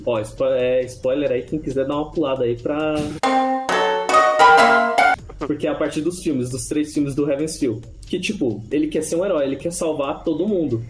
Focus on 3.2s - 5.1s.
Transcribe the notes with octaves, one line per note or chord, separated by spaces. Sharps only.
C4
F#3 A4
F#4 D#5
A#4 G5 B5
A#3 E5 F5 C6
F5 F#5